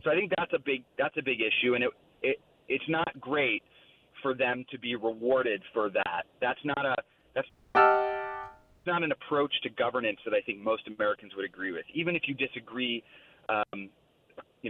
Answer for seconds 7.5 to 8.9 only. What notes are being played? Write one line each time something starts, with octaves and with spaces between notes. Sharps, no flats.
G4 D#5 F#5 A5 E6 F6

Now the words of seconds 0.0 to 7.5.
So I think that's a big that's a big issue, and it, it it's not great for them to be rewarded for that. That's not a that's